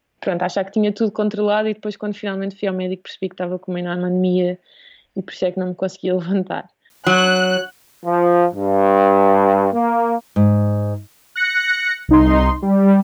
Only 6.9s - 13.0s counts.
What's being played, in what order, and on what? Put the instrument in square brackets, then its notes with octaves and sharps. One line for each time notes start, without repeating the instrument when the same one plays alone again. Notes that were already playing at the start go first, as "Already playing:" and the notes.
[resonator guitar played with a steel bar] F#3 [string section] F#6
[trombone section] F3
G2
A#3
[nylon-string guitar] G#2
[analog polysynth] F#6 A#6 C#7
C2 D#4 C6
G3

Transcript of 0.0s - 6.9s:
pronto, a achar que tinha tudo controlado, e depois, quando finalmente fui ao médico, percebi que estava com uma enorme anemia e por isso é que não me conseguia levantar.